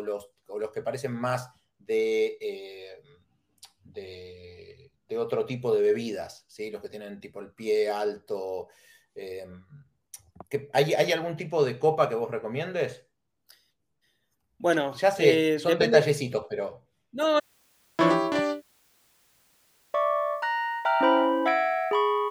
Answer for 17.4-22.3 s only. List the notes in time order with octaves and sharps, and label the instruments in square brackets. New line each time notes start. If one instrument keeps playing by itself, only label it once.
[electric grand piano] E3 F3 D4 [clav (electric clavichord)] E4 C#5
[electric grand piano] G4
D4 G4 D5
[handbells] D5 E5 C#6 D6
A#5 F#6 A#6
E5 G5 A#5 F6 F#6
C#4 E4 C5 B5
E5 F#5 E6 G#6 A#6 D7
G#4 B5 C#6